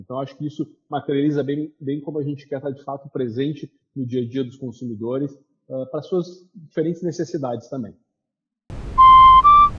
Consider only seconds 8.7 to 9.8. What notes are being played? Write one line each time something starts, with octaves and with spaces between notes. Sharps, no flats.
C6
D6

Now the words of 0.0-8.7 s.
Então, acho que isso materializa bem, bem como a gente quer estar, de fato, presente no dia a dia dos consumidores, uh, para suas diferentes necessidades também.